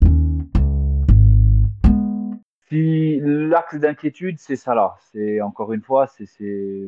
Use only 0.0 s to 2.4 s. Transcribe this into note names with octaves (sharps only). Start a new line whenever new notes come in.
D#2 C#4
C#2
G#1
G#3 B3